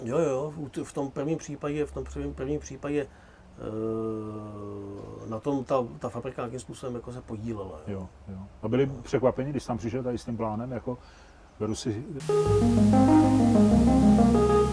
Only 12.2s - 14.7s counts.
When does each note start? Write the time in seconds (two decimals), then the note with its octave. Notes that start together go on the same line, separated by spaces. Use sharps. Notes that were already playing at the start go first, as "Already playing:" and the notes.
Already playing: D#3
12.29 G#4
12.46 A#1 G#2 F3 G#4
12.61 A#3
12.77 G#3
12.93 C4
13.08 D#4
13.24 C4
13.40 A#3
13.55 G#3
13.71 C#2 C3 F3 A#3
13.87 C4
14.03 G#3
14.18 A#3
14.35 G#4
14.50 G#4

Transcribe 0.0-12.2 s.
Jo, jo, v tom prvním případě, v tom prvním, prvním případě Eh, na tom ta, ta fabrika nějakým způsobem jako se podílela. Jo, jo. A byli překvapeni, když tam přišel tady s tím plánem, jako beru si